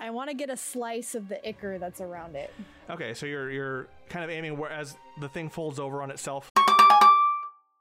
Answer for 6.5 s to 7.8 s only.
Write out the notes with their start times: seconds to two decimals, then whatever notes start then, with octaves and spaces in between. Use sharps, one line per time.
6.56 C#6
6.68 D6
6.79 D6
6.90 G#5
7.01 D6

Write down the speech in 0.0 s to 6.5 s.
I want to get a slice of the ichor that's around it. Okay, so you're you're kind of aiming where as the thing folds over on itself,